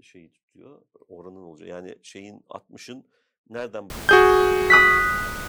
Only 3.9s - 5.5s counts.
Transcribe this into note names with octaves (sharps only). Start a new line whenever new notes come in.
F#4 G#4 G6
D#6 F#6 B6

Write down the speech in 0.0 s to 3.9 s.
şeyi tutuyor. Oranın olacak. Yani şeyin 60'ın nereden